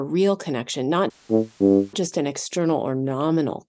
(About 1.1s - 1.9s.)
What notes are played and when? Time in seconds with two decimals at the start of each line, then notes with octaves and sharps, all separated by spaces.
1.30 A2
1.61 G2